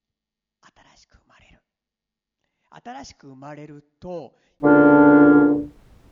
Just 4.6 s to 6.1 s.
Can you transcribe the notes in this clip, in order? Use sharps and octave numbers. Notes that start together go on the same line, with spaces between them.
C#2 A#2 D3 C#4 D4